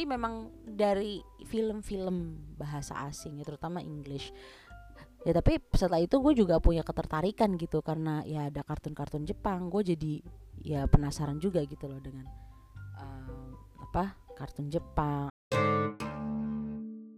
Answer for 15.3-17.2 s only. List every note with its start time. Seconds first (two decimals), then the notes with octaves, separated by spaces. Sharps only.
15.52 G#2 D3 C5
16.00 D2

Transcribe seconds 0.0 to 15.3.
memang dari film-film bahasa asing ya terutama English ya tapi setelah itu gue juga punya ketertarikan gitu karena ya ada kartun-kartun Jepang gue jadi ya penasaran juga gitu loh dengan uh, apa kartun Jepang,